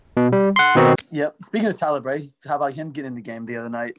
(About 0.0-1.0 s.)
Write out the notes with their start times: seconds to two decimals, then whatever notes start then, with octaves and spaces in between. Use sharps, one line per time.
0.17 B2
0.32 G3
0.56 F#5 C6
0.75 B2 D#3 B3 C4 D#4 F#4